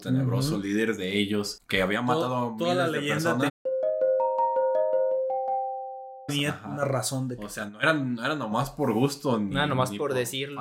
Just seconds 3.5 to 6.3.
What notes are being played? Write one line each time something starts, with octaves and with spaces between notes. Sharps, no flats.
C5
D#5
C5
A#5
A#5
C5
D#5
C5
C5
G5
G5